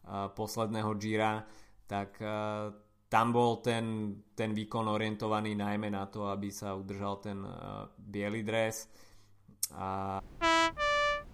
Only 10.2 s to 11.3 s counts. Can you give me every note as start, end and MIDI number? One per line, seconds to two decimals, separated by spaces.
10.42 10.67 64
10.79 11.19 74